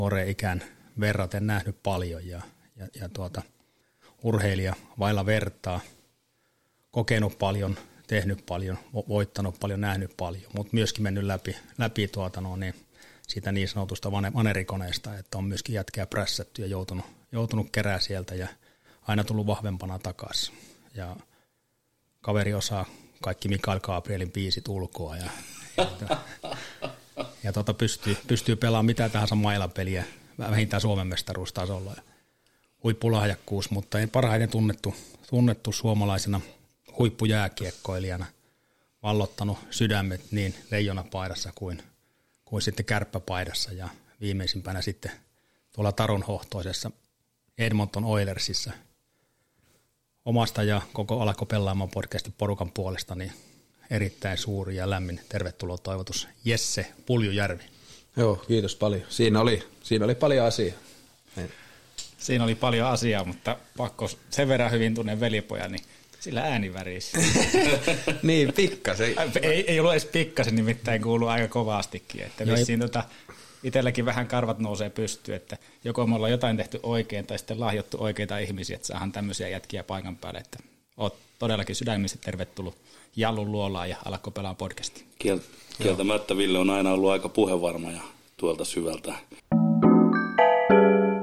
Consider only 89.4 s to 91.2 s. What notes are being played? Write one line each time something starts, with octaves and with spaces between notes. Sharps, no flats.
E3 A3
F3 A3 C4 D4 F4 F#4
D6 G6
B4 E5 F5 G#5 A5 B6
G3 G4 G#4 B4 A5 D7